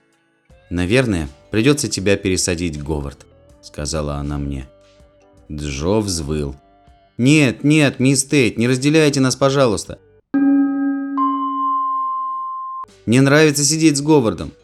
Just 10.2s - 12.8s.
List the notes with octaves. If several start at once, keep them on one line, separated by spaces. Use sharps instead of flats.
C#4
C6